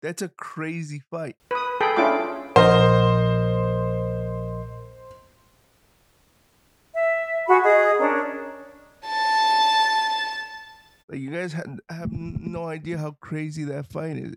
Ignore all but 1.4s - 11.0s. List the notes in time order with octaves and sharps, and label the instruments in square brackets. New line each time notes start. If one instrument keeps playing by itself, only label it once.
[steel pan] B4 D#6
G#4 A4 G5 B5
C#4 D4 E4 F4 G5 D6
[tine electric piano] A#1 A#4 D#5 [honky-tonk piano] C5
[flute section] E5
F#4 G#4 B5
G#4 D#5 D#6
C#4 D4 A#4
[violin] A5 A6